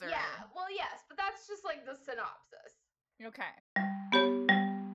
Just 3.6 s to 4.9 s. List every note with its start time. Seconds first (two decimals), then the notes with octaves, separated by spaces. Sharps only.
3.76 G3
4.12 B3 G4 C#5
4.49 G3